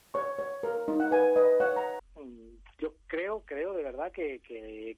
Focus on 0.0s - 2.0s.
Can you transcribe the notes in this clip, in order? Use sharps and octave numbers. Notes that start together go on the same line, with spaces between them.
C#5 C#6
C#5
A#4
D#4
F#5
B4 G#5
B4 D#5
C#5 F#5
A#5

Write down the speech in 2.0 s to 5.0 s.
mm, yo creo, creo de verdad que, que,